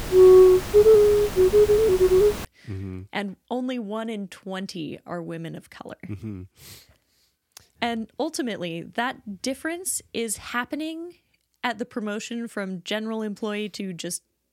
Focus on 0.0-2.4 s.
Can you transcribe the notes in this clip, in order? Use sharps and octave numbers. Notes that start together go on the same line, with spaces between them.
F#4
G#4
A4
G#4
F#4
G#4
G#4
A4
F#4
F#4
F#4
G#4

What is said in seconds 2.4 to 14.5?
mm-hmm. and only one in 20 are women of color. Mm-hmm. And ultimately, that difference is happening at the promotion from general employee to just